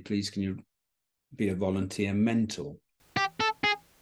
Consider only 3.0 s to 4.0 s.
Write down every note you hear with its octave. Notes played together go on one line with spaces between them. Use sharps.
G4
A4
G#4